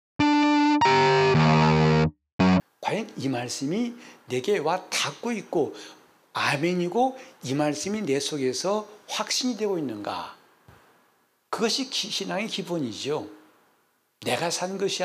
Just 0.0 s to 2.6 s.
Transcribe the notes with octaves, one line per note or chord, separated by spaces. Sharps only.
D4
G4 A#5
D#2
F#3 C#4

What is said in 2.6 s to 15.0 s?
과연 이 말씀이 내게 와 닿고 있고 아멘이고 이 말씀이 내 속에서 확신이 되고 있는가? 그것이 신앙의 기본이죠. 내가 산 것이